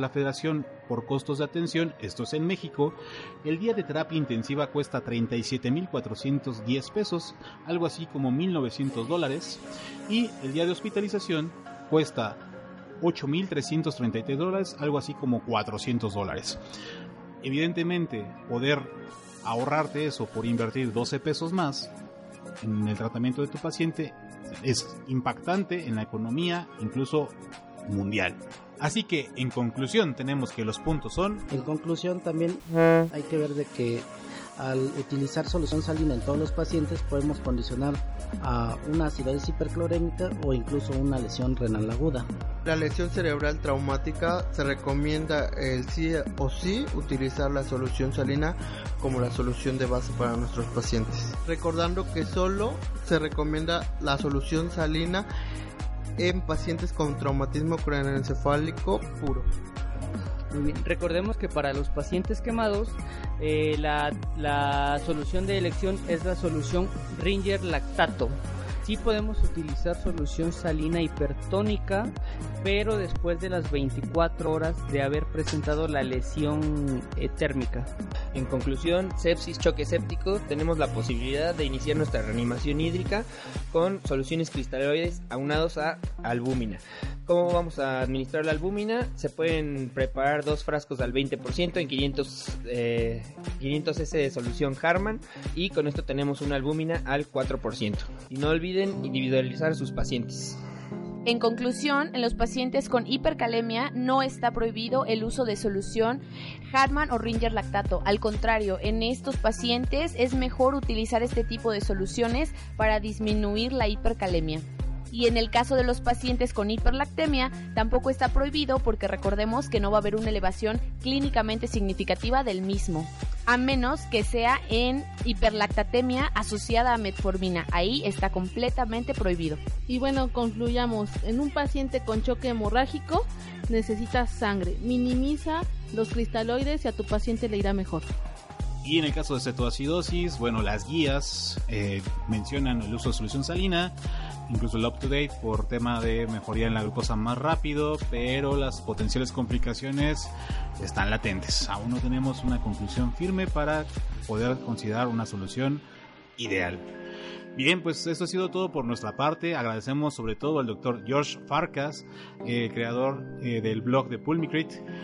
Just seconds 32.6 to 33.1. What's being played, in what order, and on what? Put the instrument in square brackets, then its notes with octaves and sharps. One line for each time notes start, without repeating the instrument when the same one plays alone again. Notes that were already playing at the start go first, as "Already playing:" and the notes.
[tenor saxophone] E3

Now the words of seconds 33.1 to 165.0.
hay que ver de que al utilizar solución salina en todos los pacientes podemos condicionar a una acidosis hiperclorémica o incluso una lesión renal aguda. La lesión cerebral traumática se recomienda el sí o sí utilizar la solución salina como la solución de base para nuestros pacientes. Recordando que solo se recomienda la solución salina en pacientes con traumatismo craneoencefálico puro. Recordemos que para los pacientes quemados, eh, la, la solución de elección es la solución Ringer lactato. Sí podemos utilizar solución salina hipertónica, pero después de las 24 horas de haber presentado la lesión eh, térmica. En conclusión, sepsis, choque séptico, tenemos la posibilidad de iniciar nuestra reanimación hídrica con soluciones cristaloides aunados a albúmina. ¿Cómo vamos a administrar la albúmina? Se pueden preparar dos frascos al 20% en 500, eh, 500 S de solución Harman y con esto tenemos una albúmina al 4%. Y no olviden individualizar a sus pacientes. En conclusión, en los pacientes con hipercalemia no está prohibido el uso de solución Harman o Ringer lactato. Al contrario, en estos pacientes es mejor utilizar este tipo de soluciones para disminuir la hipercalemia. Y en el caso de los pacientes con hiperlactemia, tampoco está prohibido porque recordemos que no va a haber una elevación clínicamente significativa del mismo, a menos que sea en hiperlactatemia asociada a metformina. Ahí está completamente prohibido. Y bueno, concluyamos. En un paciente con choque hemorrágico necesita sangre. Minimiza los cristaloides y a tu paciente le irá mejor. Y en el caso de cetoacidosis, bueno, las guías eh, mencionan el uso de solución salina, incluso el up-to-date por tema de mejoría en la glucosa más rápido, pero las potenciales complicaciones están latentes. Aún no tenemos una conclusión firme para poder considerar una solución ideal. Bien, pues eso ha sido todo por nuestra parte. Agradecemos sobre todo al doctor George Farkas, eh, creador eh, del blog de Pulmicrate,